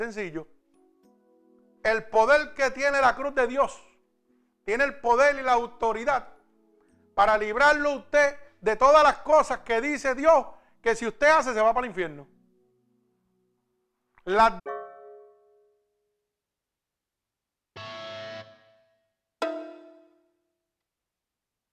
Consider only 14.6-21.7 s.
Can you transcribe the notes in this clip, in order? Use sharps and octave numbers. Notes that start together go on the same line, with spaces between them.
G#4 C#5 D#5 F5 C#6 E6
C#5 E5
D#4 F4 E5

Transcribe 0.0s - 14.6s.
sencillo. El poder que tiene la cruz de Dios. Tiene el poder y la autoridad para librarlo usted de todas las cosas que dice Dios que si usted hace se va para el infierno. Las